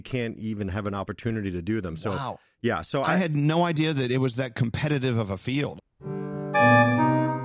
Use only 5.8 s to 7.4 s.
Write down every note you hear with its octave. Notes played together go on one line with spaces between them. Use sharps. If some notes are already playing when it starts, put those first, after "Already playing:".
D3 G3
A#2 B3 D5 G#5 D6
C3 D#4